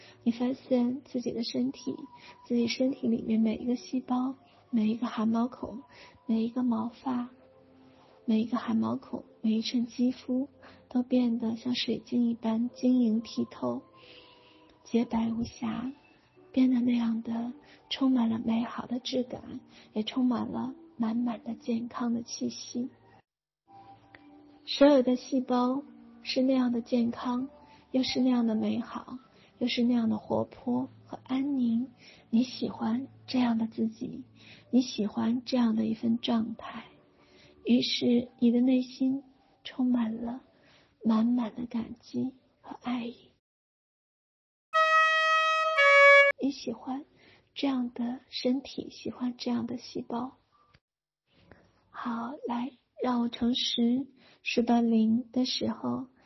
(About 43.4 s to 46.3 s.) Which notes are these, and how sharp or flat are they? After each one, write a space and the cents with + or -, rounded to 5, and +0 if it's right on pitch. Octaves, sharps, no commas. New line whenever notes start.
D#5 +40
C#5 +25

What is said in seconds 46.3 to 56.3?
你喜欢这样的身体，喜欢这样的细胞。好，来，让我从十数到零的时候，